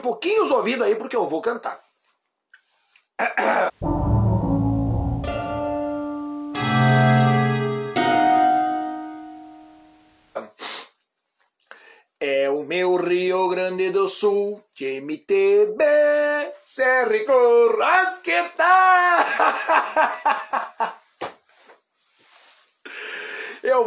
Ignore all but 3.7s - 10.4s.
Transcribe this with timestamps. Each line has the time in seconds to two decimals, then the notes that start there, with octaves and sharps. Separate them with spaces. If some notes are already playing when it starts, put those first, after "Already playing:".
3.82 F1 E3 D4
4.01 C#2 A2 G3
4.25 E3 F#3
4.41 A1 C#4
4.87 D#1 A#1 E2
5.24 D4 F5
6.55 C3 A3 G4 G#4 E5 F#5 G#5
7.96 D#4 F5 F#5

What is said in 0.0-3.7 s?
pouquinho os ouvidos aí, porque eu vou cantar.